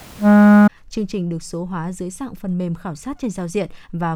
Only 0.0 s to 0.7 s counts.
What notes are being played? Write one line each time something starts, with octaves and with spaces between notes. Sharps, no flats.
G#3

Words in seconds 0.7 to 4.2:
Chương trình được số hóa dưới dạng phần mềm khảo sát trên giao diện và